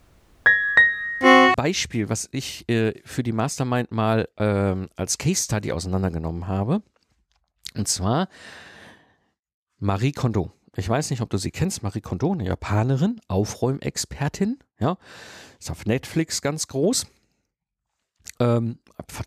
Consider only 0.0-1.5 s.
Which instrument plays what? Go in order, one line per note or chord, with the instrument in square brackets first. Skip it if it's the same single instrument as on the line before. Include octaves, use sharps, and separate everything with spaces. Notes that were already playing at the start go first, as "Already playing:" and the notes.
[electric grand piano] G#6 A#6
A#6
[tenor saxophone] C4 [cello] F#4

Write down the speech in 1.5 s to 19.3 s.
Beispiel, was ich äh, für die Mastermind mal ähm, als Case Study auseinandergenommen habe. Und zwar Marie Kondo. Ich weiß nicht, ob du sie kennst. Marie Kondo, eine Japanerin, Aufräumexpertin. Ja, ist auf Netflix ganz groß. Ähm, vor